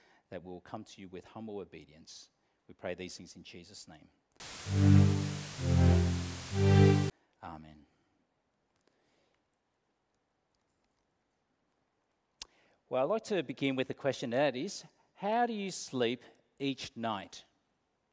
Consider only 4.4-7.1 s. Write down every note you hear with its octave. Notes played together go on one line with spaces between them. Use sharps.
G2 D3
F2 C3
G2 D3 G4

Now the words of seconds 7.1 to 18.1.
Amen. Well, I'd like to begin with a question that is how do you sleep each night?